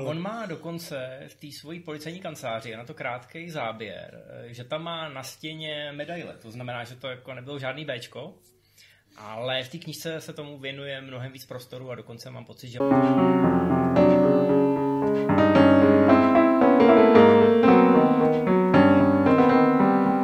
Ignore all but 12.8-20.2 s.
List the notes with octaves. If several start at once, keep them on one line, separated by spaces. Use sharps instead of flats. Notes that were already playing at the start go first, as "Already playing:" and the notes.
Already playing: C#3 C#4
C3
F#3
F2
C3
F#3 D4
C#3
C#3
C#3
G#3
G2
D#4
G2 C#4
G#3
C4 E4
E4
B3 C#4
A#3
E4
A3
G#2 A#3
A3
C4
F#3 B3
D#3
D#3
F#3
G2 C#4
G2
D#3 C4
B3
D#3 C4
G3
G3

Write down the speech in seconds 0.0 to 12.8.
on má dokonce v té svojí policejní kanceláři na to krátký záběr, že tam má na stěně medaile. To znamená, že to jako nebylo žádný Bčko, ale v té knižce se tomu věnuje mnohem víc prostoru a dokonce mám pocit, že